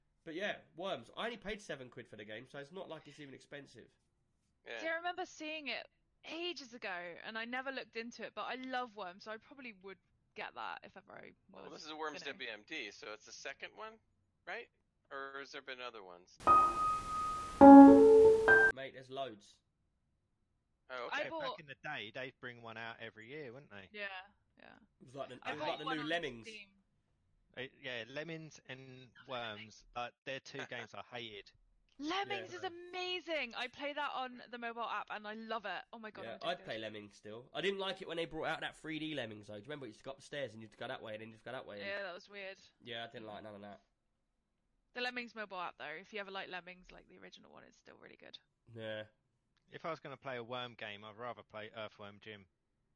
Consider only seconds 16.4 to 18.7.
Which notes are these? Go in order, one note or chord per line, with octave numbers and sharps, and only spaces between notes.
D#6
C#4
A4
A4
G6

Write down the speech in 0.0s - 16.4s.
But yeah, Worms. I only paid seven quid for the game, so it's not like it's even expensive. Yeah. See, I remember seeing it ages ago, and I never looked into it. But I love Worms, so I probably would get that if ever I was. Well, this is a Worms you know. WMD, so it's the second one, right? Or has there been other ones?